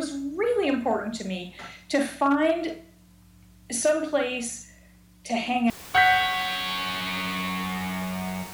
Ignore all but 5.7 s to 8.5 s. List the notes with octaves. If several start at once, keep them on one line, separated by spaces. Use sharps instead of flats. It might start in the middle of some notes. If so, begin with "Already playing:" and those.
F#2 C#5 F#5 G6 B6